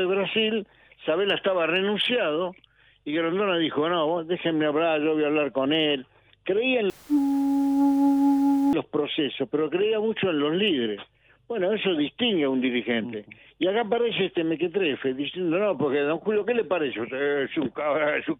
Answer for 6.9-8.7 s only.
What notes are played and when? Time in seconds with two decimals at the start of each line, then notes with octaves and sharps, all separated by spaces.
7.09 D4
7.17 C#4